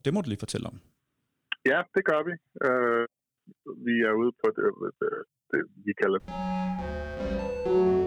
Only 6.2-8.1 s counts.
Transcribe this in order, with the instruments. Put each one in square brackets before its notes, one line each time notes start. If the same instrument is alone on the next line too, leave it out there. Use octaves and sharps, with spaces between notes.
[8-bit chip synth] F#3 [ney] G#5
[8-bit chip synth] D2 [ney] C5
[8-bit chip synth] A1 D2 G3
[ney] B4 [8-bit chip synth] A5
[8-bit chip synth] F#3 [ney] A3 [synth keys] F#4
[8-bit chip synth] F2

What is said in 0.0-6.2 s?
Det må du lige fortælle om. Ja, det gør vi. Øh, vi er ude på det, det, det vi kalder